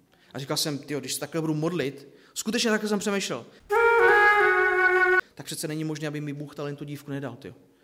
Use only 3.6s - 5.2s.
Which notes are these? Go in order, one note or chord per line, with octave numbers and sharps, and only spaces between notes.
G#4
A#4
F#4
G#4
F#4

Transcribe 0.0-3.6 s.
A říkal jsem, tyjo, když se takhle budu modlit, skutečně takhle jsem přemýšlel,